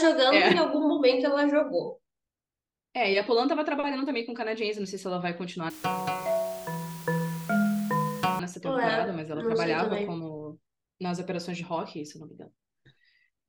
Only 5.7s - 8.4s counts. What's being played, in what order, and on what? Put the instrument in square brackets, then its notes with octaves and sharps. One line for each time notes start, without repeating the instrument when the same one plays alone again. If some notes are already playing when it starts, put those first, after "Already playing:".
Already playing: [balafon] D#4
[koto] F#3 [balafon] B4
[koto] F#3
[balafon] E5
E3
E3
G#3
D#3
[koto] F#3